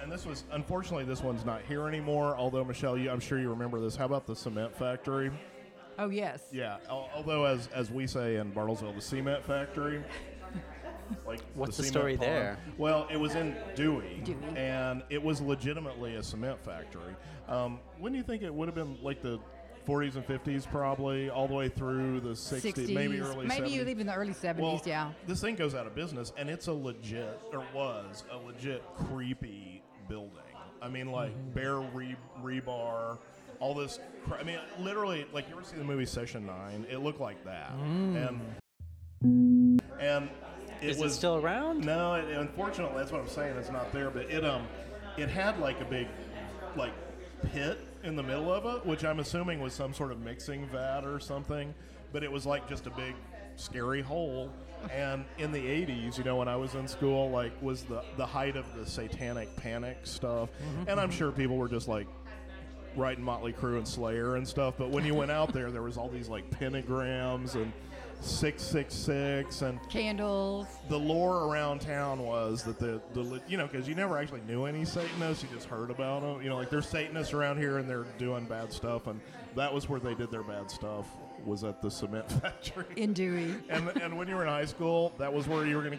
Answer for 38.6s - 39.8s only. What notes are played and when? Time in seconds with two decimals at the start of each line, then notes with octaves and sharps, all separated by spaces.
38.80 E2
39.21 B2 B3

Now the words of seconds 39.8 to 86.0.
and it Is was it still around? No, it, unfortunately, that's what I'm saying. It's not there, but it um, it had like a big, like, pit in the middle of it, which I'm assuming was some sort of mixing vat or something. But it was like just a big, scary hole. And in the '80s, you know, when I was in school, like, was the the height of the Satanic Panic stuff, and I'm sure people were just like writing Motley Crue and Slayer and stuff. But when you went out there, there was all these like pentagrams and six six six and Candles. the lore around town was that the, the you know because you never actually knew any Satanists, you just heard about them. You know, like there's Satanists around here and they're doing bad stuff, and that was where they did their bad stuff. Was at the cement factory. In Dewey. and and when you were in high school, that was where you were going to